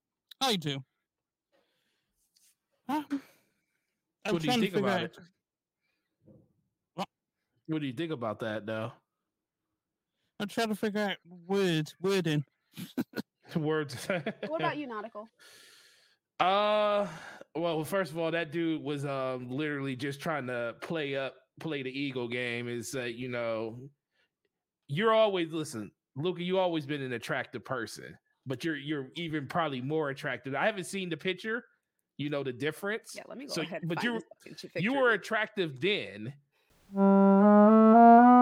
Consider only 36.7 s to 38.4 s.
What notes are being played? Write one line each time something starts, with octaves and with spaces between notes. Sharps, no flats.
G3
G#3
A3
A#3
B3